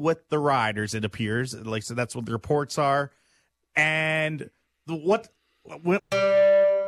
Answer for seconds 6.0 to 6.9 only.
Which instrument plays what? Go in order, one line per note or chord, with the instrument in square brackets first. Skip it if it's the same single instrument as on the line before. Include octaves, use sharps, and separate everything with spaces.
[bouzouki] G3